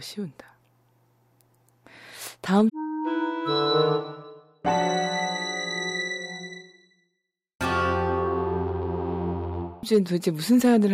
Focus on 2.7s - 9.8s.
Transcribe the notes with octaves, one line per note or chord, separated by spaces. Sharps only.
D#4
E4 B4
D3 E6
D#3
F3 F#3 D4 F#4 G#4 F#5 A5 B6
F2 F3 F#4 G4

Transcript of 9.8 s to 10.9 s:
주엔 도대체 무슨 사연을